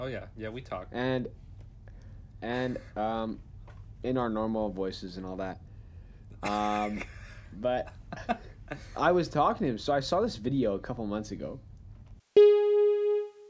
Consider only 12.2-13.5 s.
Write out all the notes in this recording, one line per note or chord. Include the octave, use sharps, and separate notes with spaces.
G#4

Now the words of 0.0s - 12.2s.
Oh yeah, yeah, we talk. And, and, um, in our normal voices and all that. Um, but I was talking to him, so I saw this video a couple months ago.